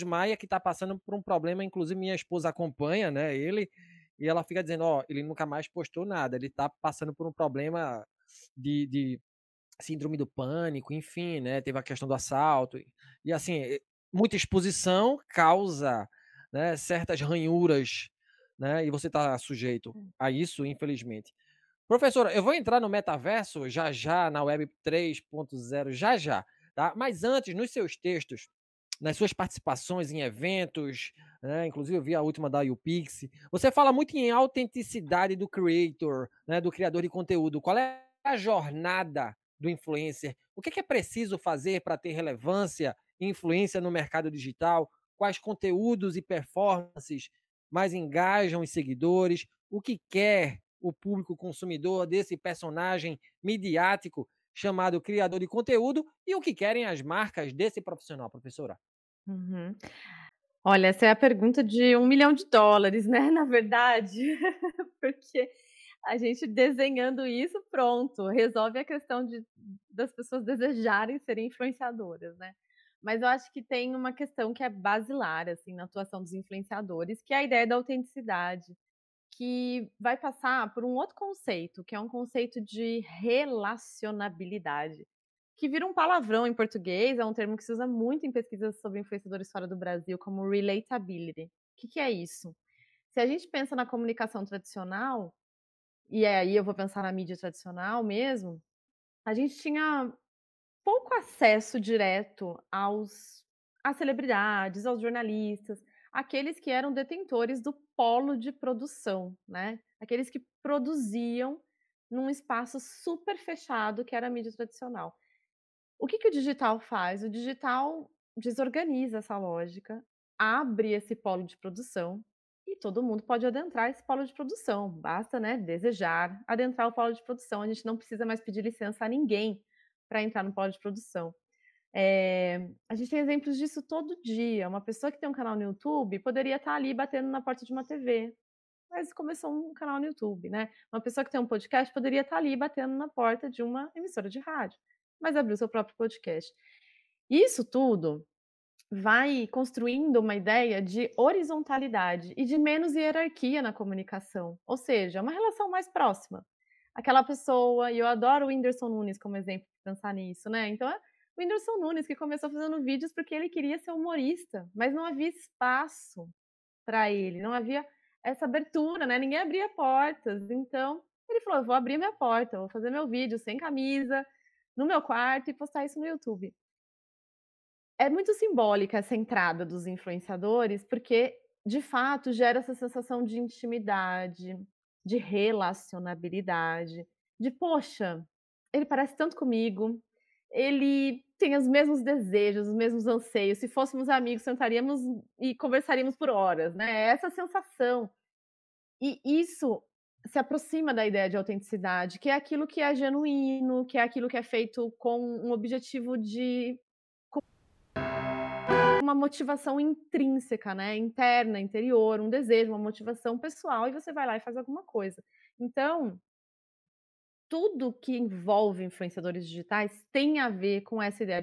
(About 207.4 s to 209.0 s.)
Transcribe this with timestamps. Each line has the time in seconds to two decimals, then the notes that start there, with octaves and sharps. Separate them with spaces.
207.96 C2 C3
208.69 E2 G4 B4 G#6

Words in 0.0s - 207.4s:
Maia, que está passando por um problema, inclusive minha esposa acompanha, né? Ele e ela fica dizendo, ó, ele nunca mais postou nada, ele tá passando por um problema de, de síndrome do pânico, enfim, né? Teve a questão do assalto. E, e assim, muita exposição causa né, certas ranhuras, né? E você está sujeito a isso, infelizmente. Professora, eu vou entrar no metaverso já já, na Web 3.0, já já, tá? Mas antes, nos seus textos, nas suas participações em eventos, né, inclusive eu vi a última da UPix, você fala muito em autenticidade do creator, né, do criador de conteúdo. Qual é a jornada do influencer? O que é, que é preciso fazer para ter relevância influência no mercado digital? Quais conteúdos e performances mais engajam os seguidores? O que quer o público consumidor desse personagem midiático chamado criador de conteúdo e o que querem as marcas desse profissional, professora? Uhum. Olha, essa é a pergunta de um milhão de dólares, né? Na verdade, porque a gente desenhando isso, pronto, resolve a questão de, das pessoas desejarem serem influenciadoras, né? Mas eu acho que tem uma questão que é basilar, assim, na atuação dos influenciadores, que é a ideia da autenticidade, que vai passar por um outro conceito, que é um conceito de relacionabilidade que vira um palavrão em português, é um termo que se usa muito em pesquisas sobre influenciadores fora do Brasil, como relatability. O que, que é isso? Se a gente pensa na comunicação tradicional, e aí eu vou pensar na mídia tradicional mesmo, a gente tinha pouco acesso direto aos às celebridades, aos jornalistas, aqueles que eram detentores do polo de produção, né? Aqueles que produziam num espaço super fechado que era a mídia tradicional. O que, que o digital faz? O digital desorganiza essa lógica, abre esse polo de produção e todo mundo pode adentrar esse polo de produção. Basta, né, desejar adentrar o polo de produção. A gente não precisa mais pedir licença a ninguém para entrar no polo de produção. É, a gente tem exemplos disso todo dia. Uma pessoa que tem um canal no YouTube poderia estar ali batendo na porta de uma TV, mas começou um canal no YouTube, né? Uma pessoa que tem um podcast poderia estar ali batendo na porta de uma emissora de rádio mas abriu seu próprio podcast. Isso tudo vai construindo uma ideia de horizontalidade e de menos hierarquia na comunicação, ou seja, uma relação mais próxima. Aquela pessoa, e eu adoro o Whindersson Nunes como exemplo pensar nisso, né? Então, é o Whindersson Nunes que começou fazendo vídeos porque ele queria ser humorista, mas não havia espaço para ele, não havia essa abertura, né? Ninguém abria portas. Então, ele falou: eu vou abrir minha porta, vou fazer meu vídeo sem camisa, no meu quarto e postar isso no YouTube. É muito simbólica essa entrada dos influenciadores, porque de fato gera essa sensação de intimidade, de relacionabilidade, de poxa, ele parece tanto comigo, ele tem os mesmos desejos, os mesmos anseios. Se fôssemos amigos, sentaríamos e conversaríamos por horas, né? É essa sensação. E isso se aproxima da ideia de autenticidade, que é aquilo que é genuíno, que é aquilo que é feito com um objetivo de com